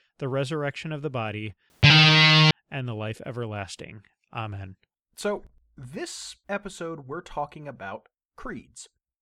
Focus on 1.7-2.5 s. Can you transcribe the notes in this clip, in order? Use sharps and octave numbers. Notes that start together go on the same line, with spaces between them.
D3
D#3